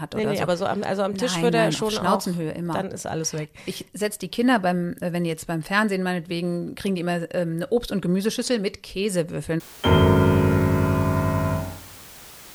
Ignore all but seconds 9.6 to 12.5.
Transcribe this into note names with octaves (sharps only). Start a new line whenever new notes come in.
G#1 F#2 A3 A#4 G7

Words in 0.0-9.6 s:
hat Nee, oder nee, so. aber so am, also am Tisch Nein, würde er auf schon Schnauzenhöhe auch, immer. Dann ist alles weg. Ich setze die Kinder beim, äh, wenn die jetzt beim Fernsehen meinetwegen, kriegen die immer ähm, eine Obst- und Gemüseschüssel mit Käsewürfeln